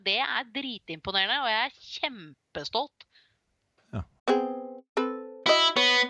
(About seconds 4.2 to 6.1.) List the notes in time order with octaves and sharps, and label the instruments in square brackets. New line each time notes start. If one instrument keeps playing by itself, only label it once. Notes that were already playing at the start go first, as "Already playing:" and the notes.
[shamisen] B3 C4 G#4
C4 A4 B4
[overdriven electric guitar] E4 [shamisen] F#4 D#5
[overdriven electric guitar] B3 [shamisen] C#5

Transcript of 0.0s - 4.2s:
Det er dritimponerende, og jeg er kjempestolt. Ja,